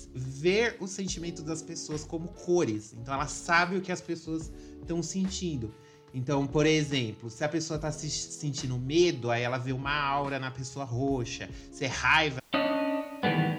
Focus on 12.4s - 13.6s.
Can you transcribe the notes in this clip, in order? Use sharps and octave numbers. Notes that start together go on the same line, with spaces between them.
C#4 D4 D#5
D#3 E3 G3 A3 B3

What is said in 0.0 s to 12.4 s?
ver os sentimentos das pessoas como cores. Então ela sabe o que as pessoas estão sentindo. Então, por exemplo, se a pessoa tá se sentindo medo, aí ela vê uma aura na pessoa roxa. Se é raiva,